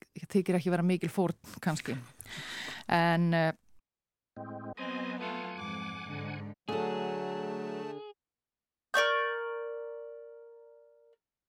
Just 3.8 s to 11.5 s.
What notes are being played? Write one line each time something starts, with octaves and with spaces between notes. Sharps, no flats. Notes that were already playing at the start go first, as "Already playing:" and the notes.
A2 G#3 C4
F#3 B3 C4 D#5 G#5
A3 F4 F#5 G#5
F2 G#2 D6
G#2 D3
D3 F#3 A3 G#4 A4 A5
A#4 D5 C#6 G6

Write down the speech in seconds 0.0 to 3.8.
þykir ekki vera mikil fórn kannski. En eh,